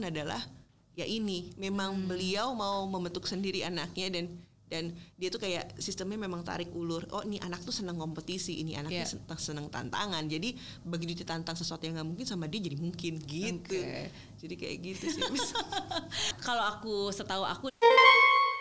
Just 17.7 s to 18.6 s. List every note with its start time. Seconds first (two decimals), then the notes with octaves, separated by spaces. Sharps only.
17.82 A#4
17.90 C5
17.97 C6
18.05 C#6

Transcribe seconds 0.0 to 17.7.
adalah ya ini, memang Hmm. beliau mau membentuk sendiri anaknya dan dan dia tuh kayak sistemnya memang tarik ulur. Oh, ini anak tuh senang kompetisi, ini anaknya Iya. senang, senang tantangan. Jadi begitu ditantang sesuatu yang nggak mungkin sama dia jadi mungkin gitu. Oke. Jadi kayak gitu sih. Kalau aku setahu aku